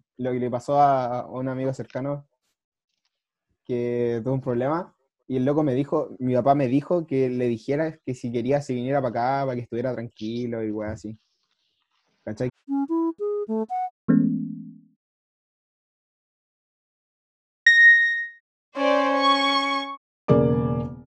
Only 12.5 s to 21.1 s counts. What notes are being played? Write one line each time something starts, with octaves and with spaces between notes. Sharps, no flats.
C#4
E4
G#4
A3
F#5
E3 G#3 A3 B3 C#4
A#6
C#4 C5 D5
C#6
E1 C#3 A#3 G#4 D5 D6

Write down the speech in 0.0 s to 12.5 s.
lo que le pasó a, a un amigo cercano que tuvo un problema y el loco me dijo, mi papá me dijo que le dijera que si quería se viniera para acá, para que estuviera tranquilo y weá así. ¿Cachai?